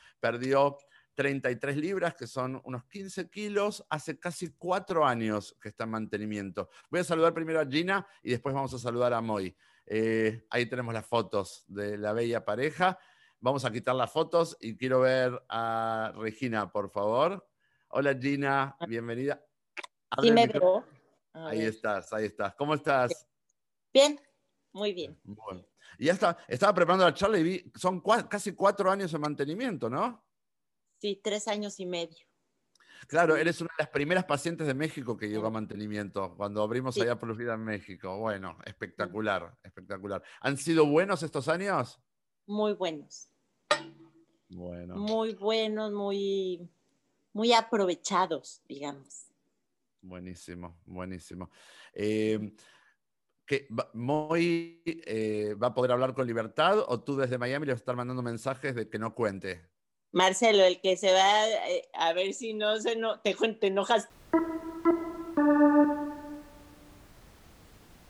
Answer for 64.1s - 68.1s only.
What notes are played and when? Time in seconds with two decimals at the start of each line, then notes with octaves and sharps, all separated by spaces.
64.33 E4
64.85 E4
65.37 D4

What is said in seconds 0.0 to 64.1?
perdió 33 libras, que son unos 15 kilos, hace casi cuatro años que está en mantenimiento. Voy a saludar primero a Gina y después vamos a saludar a Moy. Eh, ahí tenemos las fotos de la bella pareja. Vamos a quitar las fotos y quiero ver a Regina, por favor. Hola Gina, bienvenida. Sí me veo. Ahí estás, ahí estás. ¿Cómo estás? Bien, muy bien. Y ya está, estaba preparando la charla y vi, son casi cuatro años de mantenimiento, ¿no? Sí, tres años y medio. Claro, eres una de las primeras pacientes de México que llegó a mantenimiento cuando abrimos Sí. allá por vida en México. Bueno, espectacular, espectacular. ¿Han sido buenos estos años? Muy buenos, Bueno. muy buenos, muy, muy aprovechados, digamos. Buenísimo, buenísimo. Eh, ¿qué, va- ¿Moy eh, va a poder hablar con libertad o tú desde Miami le vas a estar mandando mensajes de que no cuente? Marcelo, el que se va, eh, a ver si no se no, te, te enojas